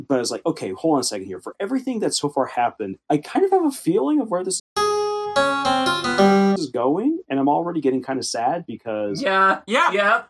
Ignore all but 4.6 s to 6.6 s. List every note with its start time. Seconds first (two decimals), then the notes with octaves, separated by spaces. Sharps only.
4.77 G#4
5.36 C#4
5.65 C4
5.86 F4
6.04 B3
6.18 G3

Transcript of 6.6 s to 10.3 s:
is going, and I'm already getting kind of sad because Yeah. Yeah. Yeah.